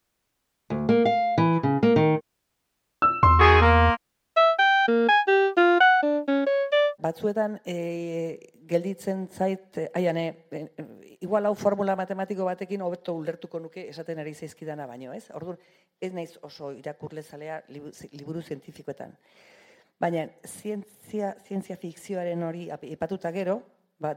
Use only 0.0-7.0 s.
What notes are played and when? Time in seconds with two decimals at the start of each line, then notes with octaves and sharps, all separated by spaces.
0.70 D2
0.89 A#3
1.05 F5
1.38 E3
1.63 C#3
1.83 A#3
1.96 D#3
3.02 E6
3.23 E2 C6
3.40 D#3 F#4 G#4
3.61 A#3
4.36 E5
4.59 G5
4.88 A#3
5.09 G#5
5.28 G4
5.57 F4
5.80 F#5
6.03 D4
6.28 C#4
6.47 C#5
6.72 D5